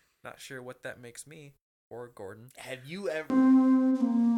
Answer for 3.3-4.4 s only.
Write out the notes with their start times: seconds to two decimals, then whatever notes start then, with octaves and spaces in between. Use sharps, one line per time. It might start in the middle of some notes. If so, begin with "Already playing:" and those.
Already playing: C4
3.95 C4
4.01 A#3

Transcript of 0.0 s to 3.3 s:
Not sure what that makes me or Gordon. Have you ever?